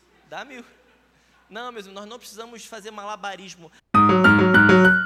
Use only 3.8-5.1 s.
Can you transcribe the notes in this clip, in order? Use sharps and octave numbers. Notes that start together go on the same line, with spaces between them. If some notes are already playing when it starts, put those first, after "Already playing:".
G#2 D#6
F#3
G#2 F6
F#3
G#2 F#6
F#3
F#6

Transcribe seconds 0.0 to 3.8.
dá mil. Não, meus nós não precisamos fazer malabarismo.